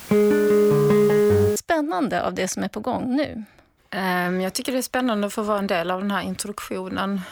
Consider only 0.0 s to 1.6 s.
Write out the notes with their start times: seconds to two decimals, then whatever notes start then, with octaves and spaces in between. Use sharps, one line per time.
0.11 G#3 G#4
0.31 D4
0.50 G#3
0.71 D3
0.90 G#3
1.10 G#3
1.30 G2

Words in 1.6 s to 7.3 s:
spännande av det som är på gång nu? Ehm, jag tycker det är spännande att få vara en del av den här introduktionen.